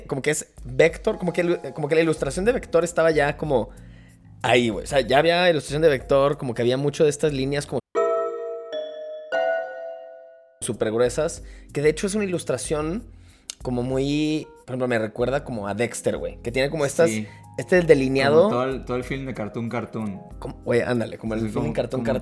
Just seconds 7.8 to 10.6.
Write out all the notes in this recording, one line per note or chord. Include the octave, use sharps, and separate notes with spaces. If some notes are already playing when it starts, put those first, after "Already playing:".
F4 G#4 A#4 E5 E6
D#5
C5 E5 F#5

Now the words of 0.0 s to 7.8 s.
Como que es Vector, como que, como que la ilustración de Vector estaba ya como ahí, güey. O sea, ya había ilustración de Vector, como que había mucho de estas líneas como